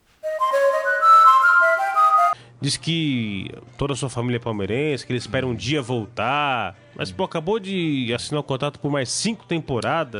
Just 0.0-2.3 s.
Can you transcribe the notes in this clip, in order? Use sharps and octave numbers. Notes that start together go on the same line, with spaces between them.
D#5
C6
C#5
D#5
F#6
E6
C6
F6
E5
G5
D#6
F5